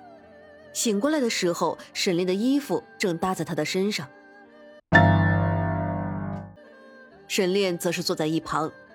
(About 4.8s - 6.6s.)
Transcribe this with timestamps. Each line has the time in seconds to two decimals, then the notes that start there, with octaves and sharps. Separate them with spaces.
4.92 G1 E3 E5 F5 A#5 A6